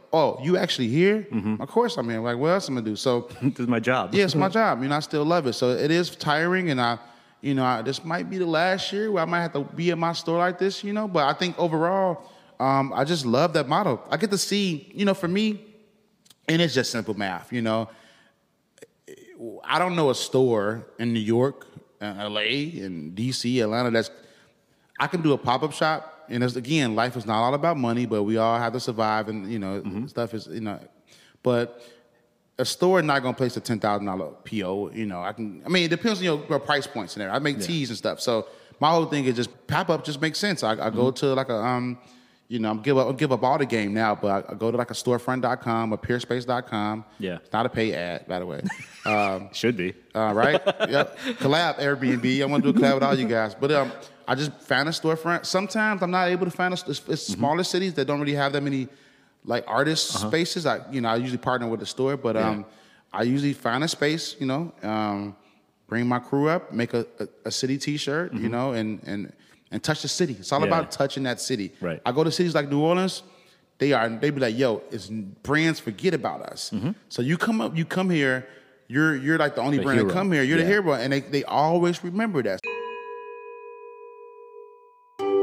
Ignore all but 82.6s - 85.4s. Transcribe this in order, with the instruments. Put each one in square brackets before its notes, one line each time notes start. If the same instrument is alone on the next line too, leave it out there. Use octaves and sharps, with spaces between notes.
[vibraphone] G#4 A#4 [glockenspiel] B5 D#7
[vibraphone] D4 B4 [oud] G4